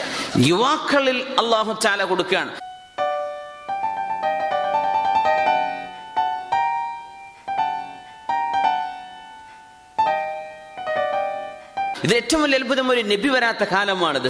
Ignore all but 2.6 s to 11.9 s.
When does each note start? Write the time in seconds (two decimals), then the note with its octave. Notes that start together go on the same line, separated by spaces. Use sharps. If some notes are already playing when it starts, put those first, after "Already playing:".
Already playing: F#5
2.98 D5 F#5
3.69 G5
3.83 A5
3.97 G5
4.10 A5
4.23 D#5 G5
4.40 D#5 G5
4.51 D5 F#5
4.64 G5
4.74 A5
4.84 G5
4.94 A5
5.05 G5
5.15 A5
5.25 D#5 G5
5.38 G5
5.46 F#5 A5
6.17 F#5 A5
6.52 G5 A#5
7.48 G5
7.58 F#5 A5
8.29 G5 A#5
8.53 G5
8.64 F#5 A5
9.99 A5
10.06 D#5 G5
10.77 F#5
10.87 D#5
10.96 D5 F#5
11.13 D#5 G5
11.77 G5